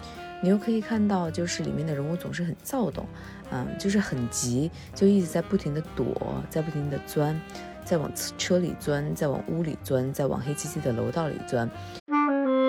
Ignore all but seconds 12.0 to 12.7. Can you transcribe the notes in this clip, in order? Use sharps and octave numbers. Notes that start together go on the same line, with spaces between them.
D4
C#4
C4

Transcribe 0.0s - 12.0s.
你又可以看到，就是里面的人物总是很躁动，嗯，就是很急，就一直在不停的躲，在不停的钻，在往车里钻，在往屋里钻，在往黑漆漆的楼道里钻，